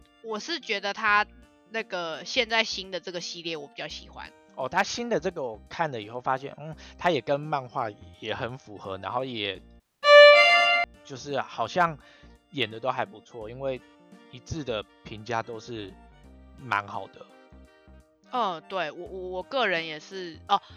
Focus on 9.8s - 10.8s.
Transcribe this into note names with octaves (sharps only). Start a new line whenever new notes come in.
D5
F5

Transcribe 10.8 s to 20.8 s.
就是好像演的都还不错，因为一致的评价都是蛮好的。嗯，对我我我个人也是哦，